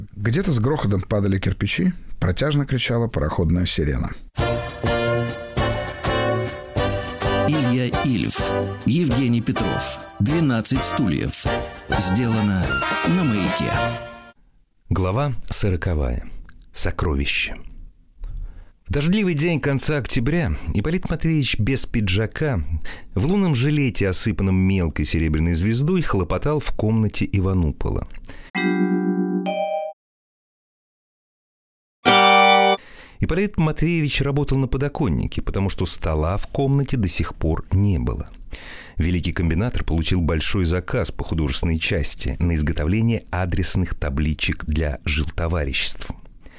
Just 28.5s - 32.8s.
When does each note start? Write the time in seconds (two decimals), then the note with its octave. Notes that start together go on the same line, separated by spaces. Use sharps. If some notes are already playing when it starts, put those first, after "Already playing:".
28.55 F#3 G3 B3 D4 F4 G4
29.46 D5 D#5 G5
32.05 G3 G4 A#4 F#5 D6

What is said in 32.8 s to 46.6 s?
Ипполит Матвеевич работал на подоконнике, потому что стола в комнате до сих пор не было. Великий комбинатор получил большой заказ по художественной части на изготовление адресных табличек для жилтовариществ–